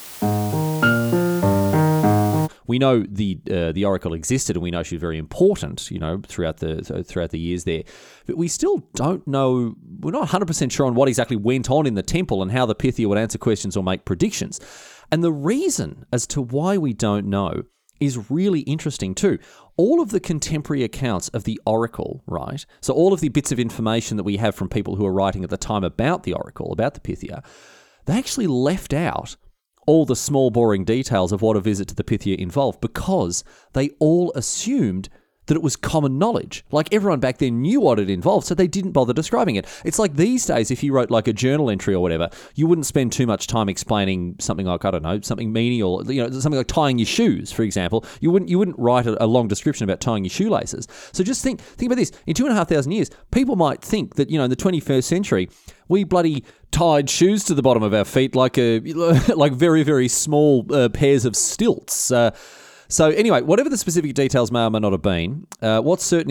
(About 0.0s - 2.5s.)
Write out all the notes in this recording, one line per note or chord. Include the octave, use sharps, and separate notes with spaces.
G#2
D#3
A#2 F6
F3
G2
D#3
G#2
D#3